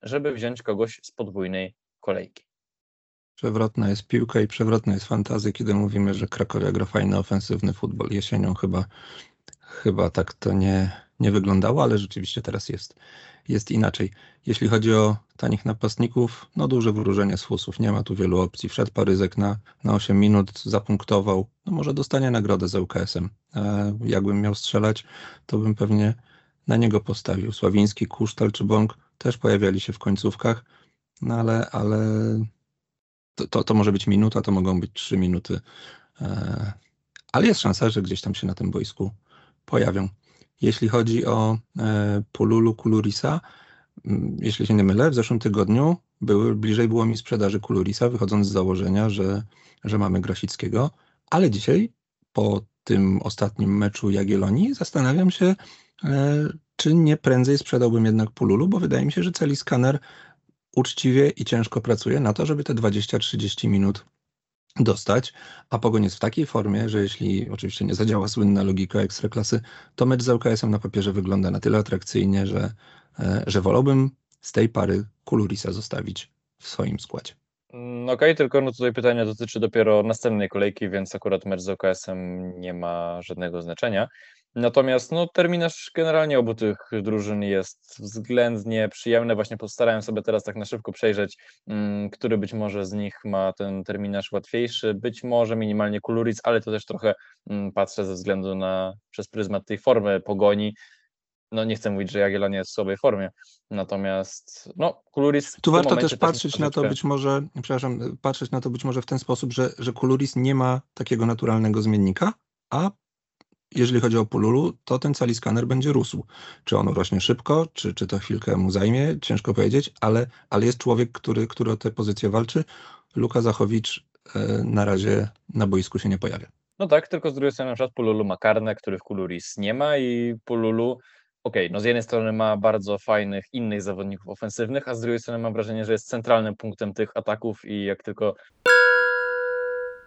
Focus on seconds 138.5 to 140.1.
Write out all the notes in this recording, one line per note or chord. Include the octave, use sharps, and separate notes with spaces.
B4 F6 G#6